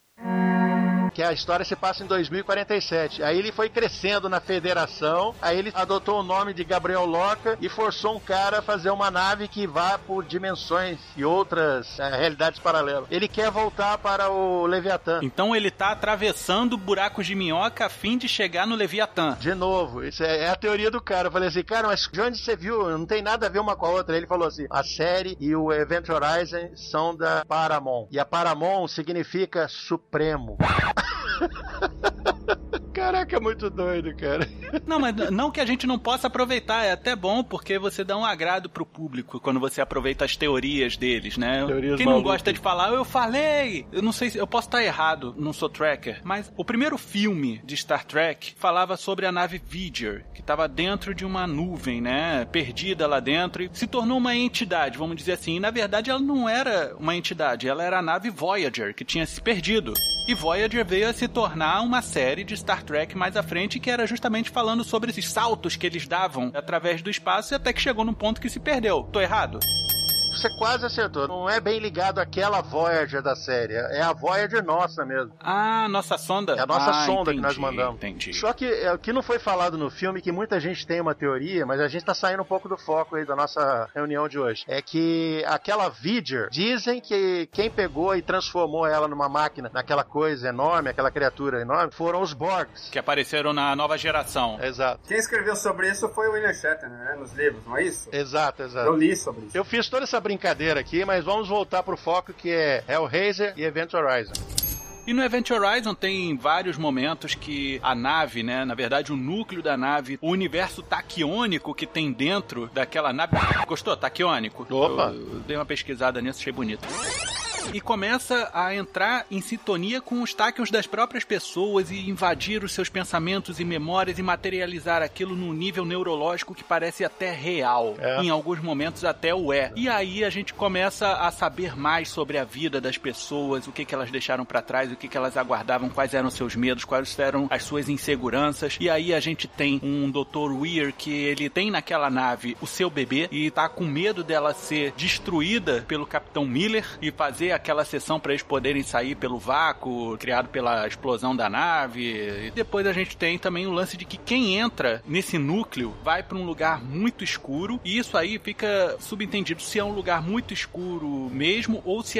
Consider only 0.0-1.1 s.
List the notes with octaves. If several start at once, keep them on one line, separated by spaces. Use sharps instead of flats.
F#3 A#3